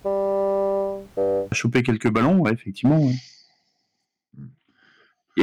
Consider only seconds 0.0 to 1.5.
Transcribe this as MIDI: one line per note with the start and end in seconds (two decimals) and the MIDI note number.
0.05 1.03 55
1.17 1.41 43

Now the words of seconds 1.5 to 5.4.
choper quelques ballons, ouais, effectivement. ouais. Il